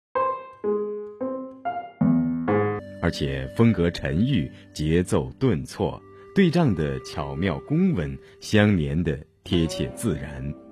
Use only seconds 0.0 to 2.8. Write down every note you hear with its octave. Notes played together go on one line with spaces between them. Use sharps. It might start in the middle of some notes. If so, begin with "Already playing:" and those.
C5
G#3
C4
F5
E2
G#2